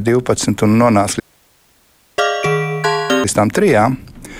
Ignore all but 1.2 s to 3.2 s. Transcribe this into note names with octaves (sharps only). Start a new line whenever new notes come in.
G#4 D5 D#5 F5 D6 F6
D#3 G#4 D7
G#4 F5 A5 C6 F#6 G#6
C4 G4 D5 F6 G7